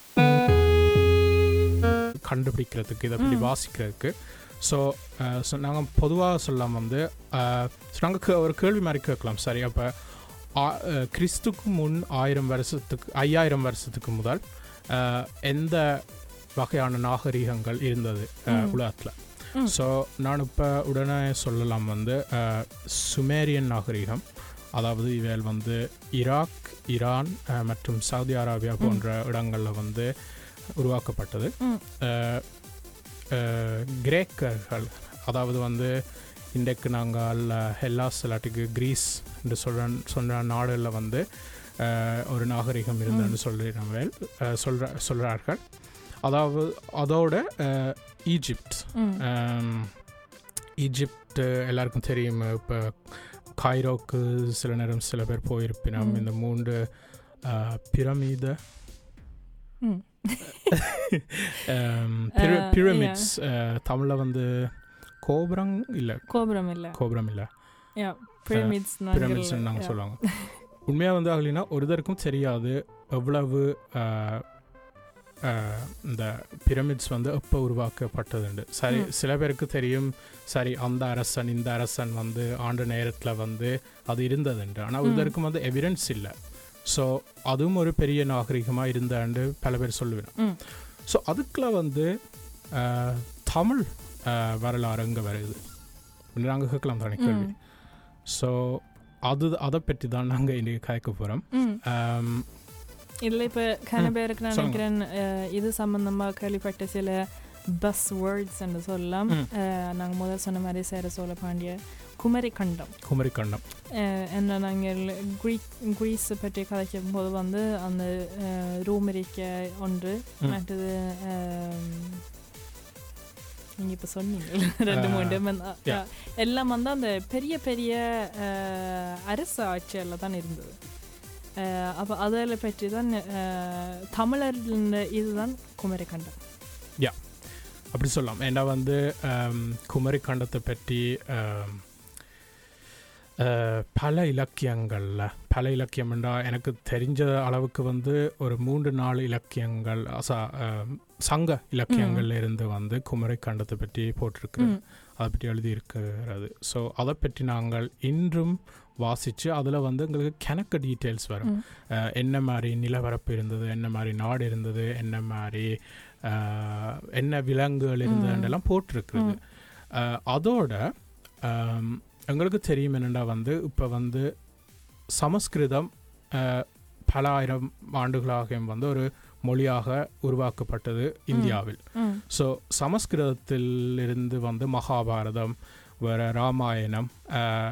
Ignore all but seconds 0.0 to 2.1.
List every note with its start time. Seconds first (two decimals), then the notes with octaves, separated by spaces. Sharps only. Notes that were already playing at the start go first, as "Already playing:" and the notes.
0.17 D3 B3
0.48 E2 G#4
0.95 F2
1.83 A#3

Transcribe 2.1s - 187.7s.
கண்டுபிடிக்கிறதுக்கு இதை பற்றி வாசிக்கிறதுக்கு. ஸோ ஸோ நாங்கள் பொதுவாக சொல்லலாம் வந்து நாங்கள் ஒரு கேள்வி மாதிரி கேட்கலாம். சரி அப்போ கிறிஸ்துக்கு முன் ஆயிரம் வருஷத்துக்கு ஐயாயிரம் வருஷத்துக்கு முதல் எந்த வகையான நாகரிகங்கள் இருந்தது உலகத்தில்? ஸோ நான் இப்போ உடனே சொல்லலாம் வந்து சுமேரியன் நாகரிகம் அதாவது இவைகள் வந்து ஈராக் ஈரான் மற்றும் சவுதி அரேபியா போன்ற இடங்களில் வந்து உருவாக்கப்பட்டது. கிரேக்கர்கள் அதாவது வந்து இன்றைக்கு நாங்கள் ஹெல்லாஸ் இல்லாட்டிக்கு கிரீஸ் என்று சொல்கிற சொல்கிற நாடுகளில் வந்து ஒரு நாகரிகம் இருந்ததுன்னு சொல்லிடுறாங்க சொல்கிற சொல்கிறார்கள் அதாவது அதோட ஈஜிப்ட் ம் ஆம், ஈஜிப்ட் எல்லாருக்கும் தெரியும் இப்போ காய்ரோக்கு சில நேரம் சில பேர் போயிருப்பினோம். இந்த மூன்று பிரமித Uh, பிரமிட்ஸ் தமிழில் வந்து கோபுரம் இல்லை? கோபுரம் இல்லை. கோபுரம் இல்லை. பிரமிட்ஸ் பிரமிட்ஸ் நாங்கள் சொல்லுவாங்க. உண்மையாக வந்து ஆகலினா ஒருத்தருக்கும் தெரியாது எவ்வளவு அஹ், இந்த பிரமிட்ஸ் வந்து எப்போ உருவாக்கப்பட்டதுண்டு சரி. சில பேருக்கு தெரியும் சரி அந்த அரசன் இந்த அரசன் வந்து ஆண்டு நேரத்தில் வந்து அது இருந்ததுண்டு ஆனால். ஒருத்தருக்கும் வந்து எவிடன்ஸ் இல்லை ஸோ அதுவும் ஒரு பெரிய நாகரிகமாக இருந்தாண்டு பல பேர் சொல்லுவேன். ஸோ அதுக்குள்ள வந்து தமிழ் வரலாறு அங்கே வருது நாங்கள் கேட்கலாம் தானே கேள்வி. ஸோ அது அதை பற்றி தான் நாங்கள் இன்றைக்கி கதைக்க போகிறோம் இதில் இப்போ கன பேருக்கு நான். நினைக்கிறேன் இது சம்பந்தமாக கேள்விப்பட்ட சில பஸ் வேர்ட்ஸ் என்று சொல்லலாம். நாங்கள் முதல் சொன்ன மாதிரி சேர சோழ பாண்டிய குமரி கண்டம் குமரிக்கண்டம் அஹ், என்ன நாங்கள் க்ரீக் க்ரீஸை பற்றி கதைக்கும் போது வந்து அந்த ரோமரிக்க ஒன்று. மற்றது நீங்கள் இப்போ சொன்னீங்க ரெண்டு yeah. எல்லாம் வந்து அந்த பெரிய பெரிய அரசு ஆட்சியில் தான் இருந்தது அப்போ அதில் பற்றி தான் அஹ், இதுதான் குமரிக்கண்டம் யா அப்படி சொல்லலாம் ஏன்னா வந்து குமரிக்கண்டத்தை பற்றி பல இலக்கியங்களில். பல இலக்கியம் என்றால் எனக்கு தெரிஞ்ச அளவுக்கு வந்து ஒரு மூன்று நாலு இலக்கியங்கள் சங்க இலக்கியங்கள்ல இருந்து வந்து குமரிக்கண்டத்தை பற்றி போட்டிருக்கு. அதை பற்றி எழுதியிருக்கிறது. ஸோ அதை பற்றி நாங்கள் இன்றும் வாசித்து அதில் வந்து எங்களுக்கு கணக்கு டீட்டெயில்ஸ் வரும். என்ன மாதிரி நிலவரப்பு இருந்தது என்ன மாதிரி நாடு இருந்தது என்ன மாதிரி என்ன விலங்குகள் இருந்ததுன்றெல்லாம் போட்டிருக்குது அதோட எங்களுக்கு தெரியும் என்னென்னா வந்து இப்போ வந்து சமஸ்கிருதம் பல ஆயிரம் ஆண்டுகளாக வந்து ஒரு மொழியாக உருவாக்கப்பட்டது இந்தியாவில். ஸோ சமஸ்கிருதத்திலிருந்து வந்து மகாபாரதம் வேற ராமாயணம்